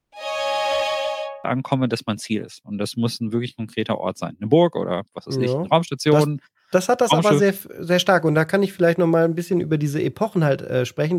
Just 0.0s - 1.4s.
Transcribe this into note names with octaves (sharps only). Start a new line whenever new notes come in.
C#5 D#5 G#5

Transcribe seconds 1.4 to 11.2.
ankomme, das mein Ziel ist. Und das muss ein wirklich konkreter Ort sein. Eine Burg oder was weiß ich, eine Raumstation. Das, das hat das aber sehr, sehr stark. Und da kann ich vielleicht noch mal ein bisschen über diese Epochen halt äh, sprechen.